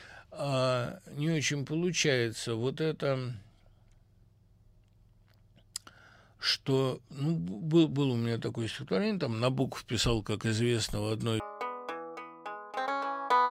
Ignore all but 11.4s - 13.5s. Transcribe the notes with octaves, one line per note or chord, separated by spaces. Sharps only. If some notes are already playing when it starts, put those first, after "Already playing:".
Already playing: G#3 D4
B3
E3
B3
G#3
G#3 C4
C#4
E3
E3 B3